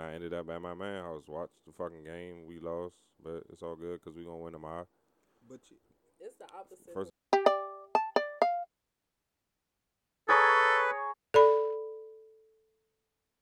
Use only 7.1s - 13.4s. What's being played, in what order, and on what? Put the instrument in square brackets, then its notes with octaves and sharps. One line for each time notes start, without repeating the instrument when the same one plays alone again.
[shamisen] G4
D5
A5
D5
F5
[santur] G#4 C#5 A#5 [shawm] A4 [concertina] B4 [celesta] C#6 D#6
[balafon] A4 D5 B5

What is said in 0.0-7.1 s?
I ended up at my man house, watched the fucking game. We lost, but it's all good cause we gonna win tomorrow. But you, It's the opposite. First